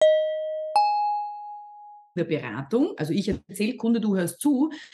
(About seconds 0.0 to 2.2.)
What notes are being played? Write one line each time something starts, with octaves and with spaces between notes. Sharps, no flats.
D#5
G#5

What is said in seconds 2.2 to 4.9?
der Beratung. Also ich erzähle Kunde, du hörst zu,